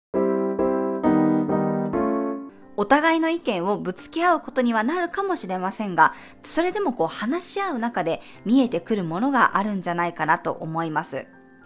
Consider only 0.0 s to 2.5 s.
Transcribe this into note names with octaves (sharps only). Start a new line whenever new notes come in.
G3 C4 E4 G4
G3 C4 E4 G4
D#3 G3 B3 D#4
D#3 G3 B3 D#4
A3 C#4 F4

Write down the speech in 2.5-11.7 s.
お互いの意見をぶつけ合うことにはなるかもしれませんが、それでもこう話し合う中で見えてくるものがあるんじゃないかなと思います。